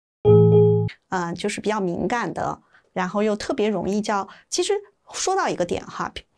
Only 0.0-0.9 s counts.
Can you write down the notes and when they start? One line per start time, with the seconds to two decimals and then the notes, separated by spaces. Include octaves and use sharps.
0.25 A2 E3 G#4
0.52 G#4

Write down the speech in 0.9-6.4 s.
嗯，就是比较敏感的，然后又特别容易叫，其实说到一个点哈，